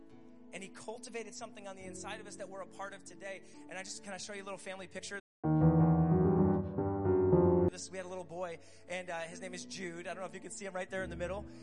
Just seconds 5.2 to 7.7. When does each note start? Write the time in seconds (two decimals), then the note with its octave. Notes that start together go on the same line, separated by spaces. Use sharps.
5.44 D#2 D#3
5.61 E2 E3
5.80 E2 E3
6.11 F#2 F#3
6.25 G2 G3
6.38 G2 G3
6.78 G2 G3
7.05 F#2 F#3
7.32 F2 F3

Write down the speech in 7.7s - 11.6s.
This we had a little boy, and uh, his name is Jude. I don't know if you can see him right there in the middle.